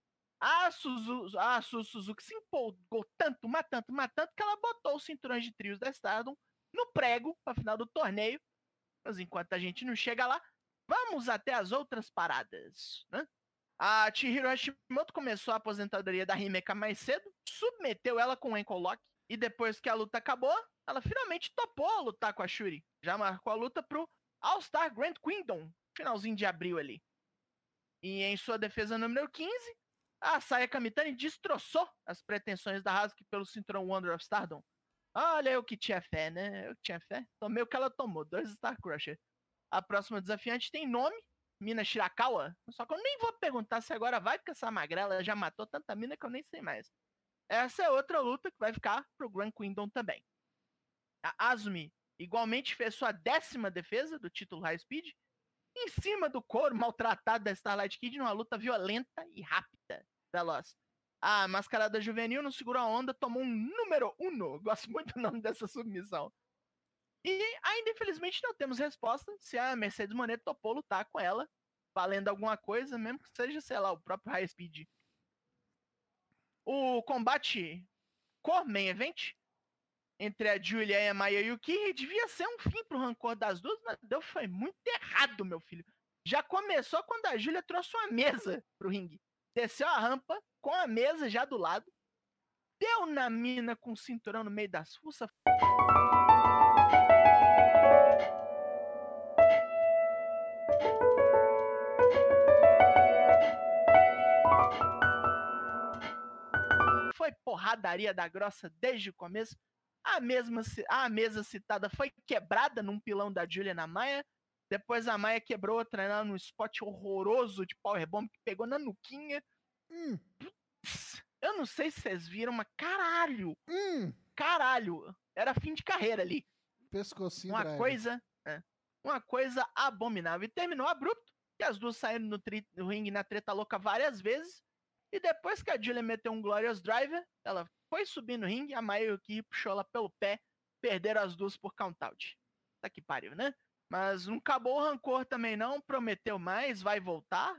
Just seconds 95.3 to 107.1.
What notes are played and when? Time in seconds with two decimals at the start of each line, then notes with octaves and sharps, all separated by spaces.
95.47 F#5
95.62 B5
95.79 C#6
95.89 E6
95.96 D6
96.12 B5
96.29 A5
96.45 B5
96.61 A5
96.77 G#5
96.93 F#5
97.09 E5
97.25 G#5
97.42 G#5
97.58 F#5
97.75 E5
97.83 C#5
97.91 D5
99.38 E5
100.69 D5
100.85 A4
101.01 B4
101.17 C#5
101.33 A4
101.99 B4
102.14 C#5
102.30 C#5
102.48 D5
102.63 E5
102.80 F#5
102.96 F#5
103.29 E5
103.88 E5
103.94 F#5
104.45 B5
104.52 C#6
104.59 D6
104.81 E6
105.02 F#6
105.24 E6
106.54 F#6
106.71 F#6
106.80 D6
106.87 E6